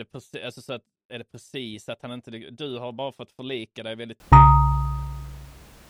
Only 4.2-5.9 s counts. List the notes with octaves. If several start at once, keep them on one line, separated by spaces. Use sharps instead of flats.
B1 C#3 A#5 D#6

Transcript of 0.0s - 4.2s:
precis, alltså så att är det precis att han inte, du har bara fått förlika dig väldigt